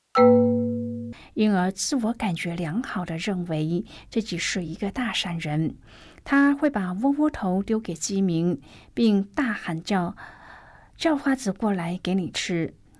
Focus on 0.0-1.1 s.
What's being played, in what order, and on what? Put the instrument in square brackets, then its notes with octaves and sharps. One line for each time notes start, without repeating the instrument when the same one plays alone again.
[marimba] G#2 A#3 B4 G5 E6